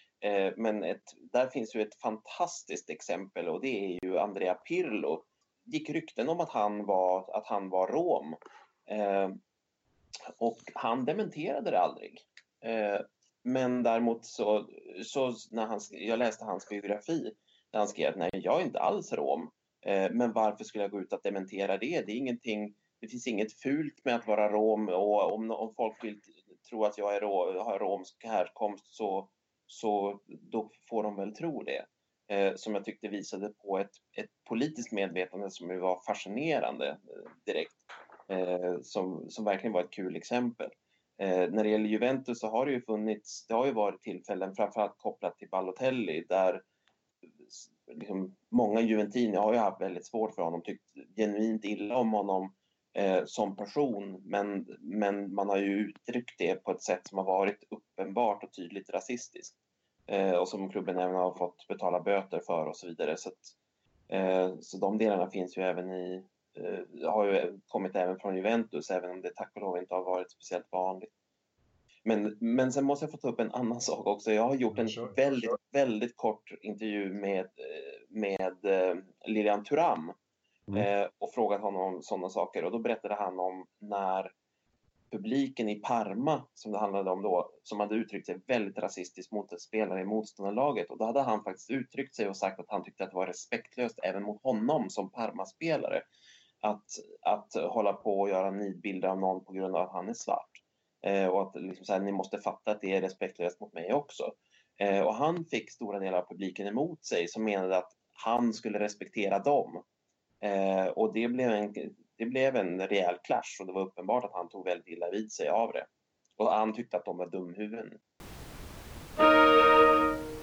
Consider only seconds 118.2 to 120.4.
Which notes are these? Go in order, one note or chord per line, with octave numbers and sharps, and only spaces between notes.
A#3 D#4 A#4 C#5 D#5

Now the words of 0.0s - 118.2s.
Eh, men ett, där finns ju ett fantastiskt exempel och det är ju Andrea Pirlo. gick rykten om att han var, att han var rom. Eh, och han dementerade det aldrig. Eh, men däremot så, så när han, jag läste hans biografi där han skrev att nej, jag är inte alls rom. Eh, men varför skulle jag gå ut att dementera det? Det är ingenting, det finns inget fult med att vara rom och om, om folk vill tro att jag är ro, har romsk härkomst så, så då får de väl tro det. Eh, som jag tyckte visade på ett, ett politiskt medvetande som var fascinerande eh, direkt. Eh, som, som verkligen var ett kul exempel. Eh, när det gäller Juventus så har det ju funnits, det har ju varit tillfällen framförallt kopplat till Balotelli där liksom, många juventiner har ju haft väldigt svårt för honom, tyckt genuint illa om honom eh, som person men, men man har ju uttryckt det på ett sätt som har varit uppenbart och tydligt rasistiskt eh, och som klubben även har fått betala böter för och så vidare. Så, att, eh, så de delarna finns ju även i, eh, har ju kommit även från Juventus även om det tack och lov inte har varit speciellt vanligt. Men, men sen måste jag få ta upp en annan sak också. Jag har gjort en sure, väldigt, sure. väldigt kort intervju med, med eh, Lilian Thuram mm. eh, och frågat honom om sådana saker. Och då berättade han om när publiken i Parma, som det handlade om då, som hade uttryckt sig väldigt rasistiskt mot en spelare i motståndarlaget. Och då hade han faktiskt uttryckt sig och sagt att han tyckte att det var respektlöst även mot honom som Parma-spelare. Att, att hålla på och göra nidbilder av någon på grund av att han är svart. Eh, och att liksom så här, ni måste fatta att det är respektlöst mot mig också. Eh, och han fick stora delar av publiken emot sig som menade att han skulle respektera dem. Eh, och det blev, en, det blev en rejäl clash och det var uppenbart att han tog väldigt illa vid sig av det. Och han tyckte att de var dumhuvuden